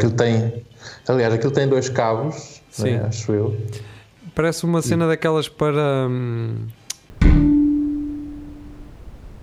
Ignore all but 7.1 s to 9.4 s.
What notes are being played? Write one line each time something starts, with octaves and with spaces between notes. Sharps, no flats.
D4 E4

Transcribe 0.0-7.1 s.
Aquilo tem. Aliás, aquilo tem dois cabos, Sim. né, acho eu. Parece uma cena daquelas para. hum,